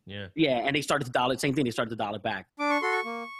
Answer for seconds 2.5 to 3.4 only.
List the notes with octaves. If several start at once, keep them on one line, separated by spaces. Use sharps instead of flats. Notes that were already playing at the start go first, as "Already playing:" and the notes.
D4 D6
C#6
F#4 A4 C6
C#6
A#3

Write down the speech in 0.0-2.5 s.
Yeah. Yeah, and they started to dial it. Same thing. They started to dial it back.